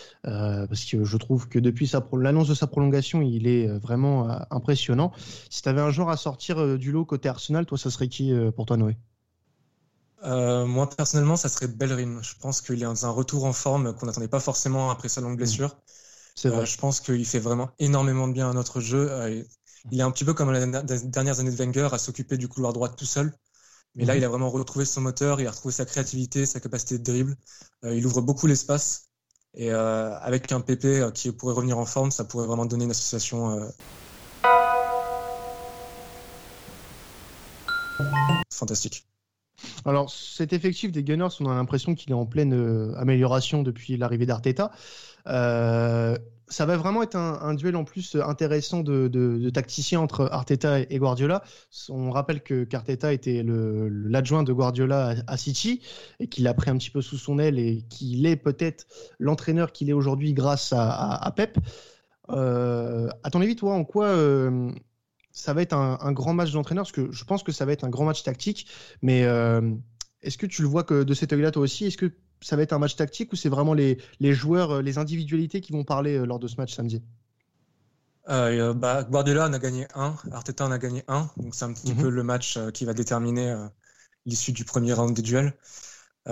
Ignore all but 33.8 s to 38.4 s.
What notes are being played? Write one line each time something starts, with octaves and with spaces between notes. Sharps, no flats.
B4 F5 F#5 B5 D#6
F6
C#3
A5 C6 A#6
E3 F7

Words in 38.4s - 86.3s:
fantastique. Alors, cet effectif des Gunners, on a l'impression qu'il est en pleine euh, amélioration depuis l'arrivée d'Arteta. Euh, ça va vraiment être un, duel en plus intéressant de, de, tacticiens entre Arteta et Guardiola. On rappelle que qu'Arteta était l'adjoint de Guardiola à, City et qu'il a pris un petit peu sous son aile et qu'il est peut-être l'entraîneur qu'il est aujourd'hui grâce à, Pep. Euh, à ton avis, toi, en quoi euh, ça va être un, grand match d'entraîneur Parce que je pense que ça va être un grand match tactique, mais euh, est-ce que tu le vois que de cet œil-là toi aussi? Est-ce que ça va être un match tactique ou c'est vraiment les, les, joueurs, euh, les individualités qui vont parler euh, lors de ce match samedi? Euh, bah, Guardiola en a gagné un, Arteta en a gagné un, donc c'est un petit mhm. peu le match qui va déterminer l'issue du premier round des duels.